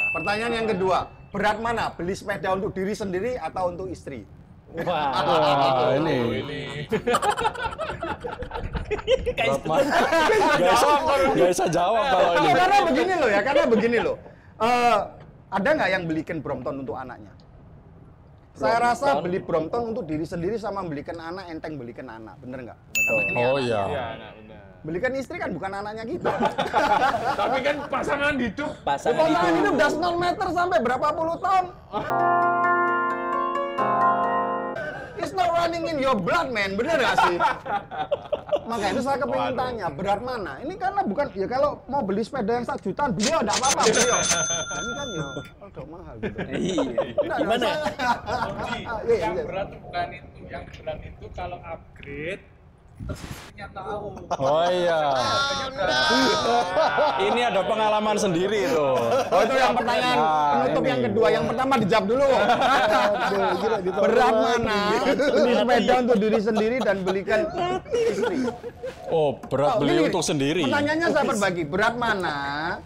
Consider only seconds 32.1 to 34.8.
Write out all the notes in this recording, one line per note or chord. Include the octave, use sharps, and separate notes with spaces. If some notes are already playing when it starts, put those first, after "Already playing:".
Already playing: C3 F3 A#3
F4
F4
F4
A#4
C5
C#5
C#5
C3 F3 G#3 C4 C5
A#4
A#4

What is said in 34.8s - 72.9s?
It's not running in your blood, man. Bener gak sih? Makanya itu saya kepingin Waduh. tanya, berat mana? Ini karena bukan, ya kalau mau beli sepeda yang satu jutaan, beliau enggak apa-apa, beliau. Ini kan ya, agak mahal gitu. Iya. Gimana? Jadi, Iya, yang iya. berat tuh bukan itu, yang berat itu kalau upgrade. Oh iya. Ini ada pengalaman sendiri itu. Oh itu yang pertanyaan Nah, penutup yang kedua, yang pertama dijawab dulu. Berat mana? Beli sepeda untuk diri sendiri dan belikan istri. Oh berat Oh, beli gini, untuk sendiri. Pertanyaannya saya berbagi, berat mana?